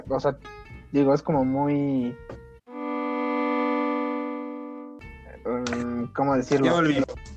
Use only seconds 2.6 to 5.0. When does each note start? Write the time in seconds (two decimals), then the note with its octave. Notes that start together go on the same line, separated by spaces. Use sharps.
2.73 B3 D4